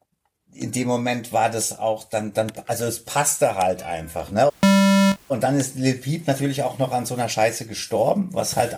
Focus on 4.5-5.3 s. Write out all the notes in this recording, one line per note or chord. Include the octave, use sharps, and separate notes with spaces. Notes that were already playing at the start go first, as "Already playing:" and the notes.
G3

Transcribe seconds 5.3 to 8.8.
Und dann ist Lil Peep natürlich auch noch an so einer Scheiße gestorben, was halt